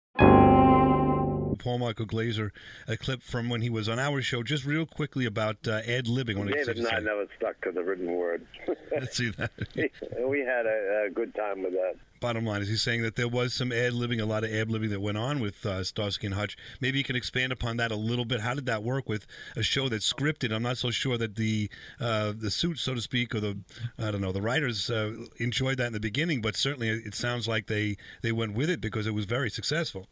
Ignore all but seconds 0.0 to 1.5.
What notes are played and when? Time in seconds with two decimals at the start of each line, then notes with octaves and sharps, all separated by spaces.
0.19 G1 D2 C4 G#5